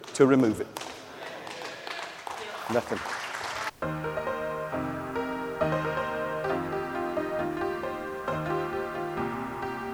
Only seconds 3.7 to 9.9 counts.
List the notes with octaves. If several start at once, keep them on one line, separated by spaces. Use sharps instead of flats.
D#2 D#3 C5
A#4
D#5
C5
F2 C3 D#3
A#4
D#2 D#3 D#5
C5
A#4
C5
G4
F2 D#3 F4
G4
F4
D#4
D#2 D#3 F4
F4
G4
C5
D#2 D#3 C5
F4
G4
G4
F4
C2 A#2 G4
G4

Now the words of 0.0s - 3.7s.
to remove it. Nothing.